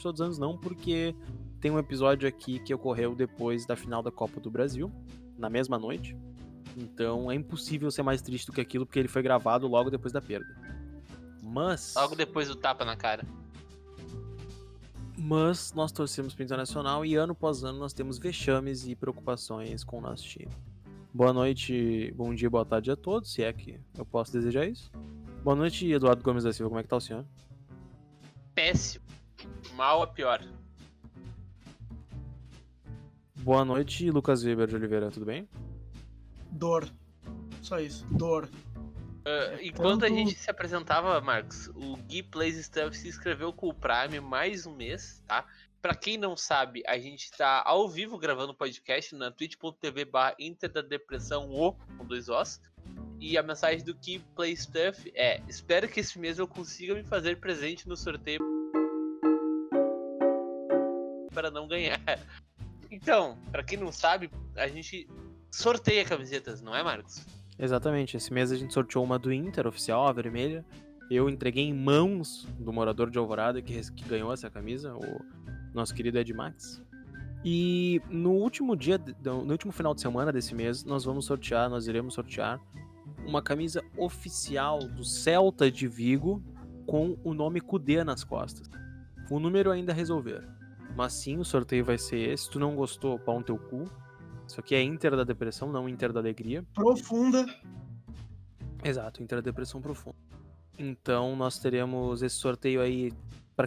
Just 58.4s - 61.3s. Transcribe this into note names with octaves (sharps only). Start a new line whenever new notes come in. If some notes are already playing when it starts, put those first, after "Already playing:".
Already playing: D#4 F#4 A#4
D#4 F#4 A#4
D#4 F#4 A#4
C#4 F4 G#4 C#5
C#4 F4 G#4 C#5
C#4 F4 G#4 C#5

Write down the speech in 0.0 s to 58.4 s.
de todos os anos não, porque tem um episódio aqui que ocorreu depois da final da Copa do Brasil, na mesma noite. Então é impossível ser mais triste do que aquilo, porque ele foi gravado logo depois da perda. Mas. Logo depois do tapa na cara. Mas nós torcemos para o Internacional e ano após ano nós temos vexames e preocupações com o nosso time. Boa noite, bom dia, boa tarde a todos, se é que eu posso desejar isso. Boa noite, Eduardo Gomes da Silva, como é que tá o senhor? Péssimo. Mal a pior. Boa noite, Lucas Weber de Oliveira, tudo bem? Dor. Só isso, dor. Uh, enquanto a gente se apresentava, Marcos, o Gui Plays Stuff se inscreveu com o Prime mais um mês, tá? Pra quem não sabe, a gente tá ao vivo gravando o podcast na twitch.tv barra Inter da Depressão O, com dois Os. E a mensagem do Keep Play Stuff é: Espero que esse mês eu consiga me fazer presente no sorteio